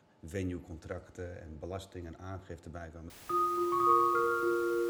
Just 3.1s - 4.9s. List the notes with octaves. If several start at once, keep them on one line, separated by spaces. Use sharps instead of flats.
F4 D#6
F4
C#6
D#6
A#4 C#6
A#4 F6
F4
A#4